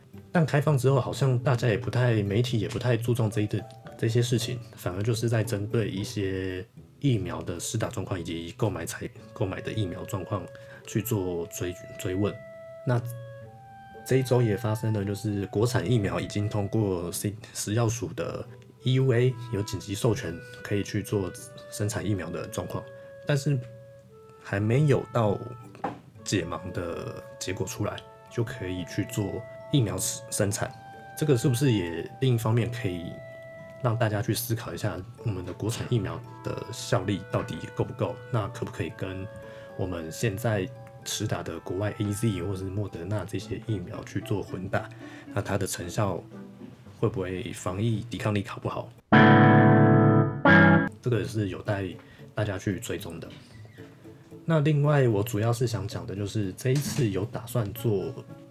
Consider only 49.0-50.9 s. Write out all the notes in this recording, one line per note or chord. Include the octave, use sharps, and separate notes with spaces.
C#2 A2 D3 A3 B3
G2 E3 C#4